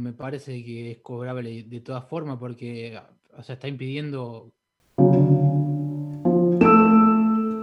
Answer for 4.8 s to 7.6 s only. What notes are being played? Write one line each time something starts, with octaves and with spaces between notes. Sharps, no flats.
C#3 F#3
D3
F3
A3 E6 D7 E7